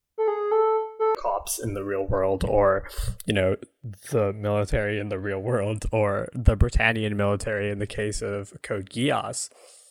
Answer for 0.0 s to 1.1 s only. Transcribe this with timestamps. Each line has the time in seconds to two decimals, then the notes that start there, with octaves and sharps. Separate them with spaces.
0.18 A4
0.28 G#4
0.51 A4
0.99 A4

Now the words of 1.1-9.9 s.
cops in the real world, or you know the military in the real world, or the Britannian military in the case of Code Geass,